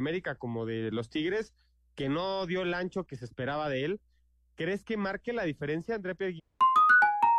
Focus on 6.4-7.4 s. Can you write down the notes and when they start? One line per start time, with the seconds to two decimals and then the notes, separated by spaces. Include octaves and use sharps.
6.61 C6
6.76 D#6
6.89 F#6
7.02 G#5
7.23 A#5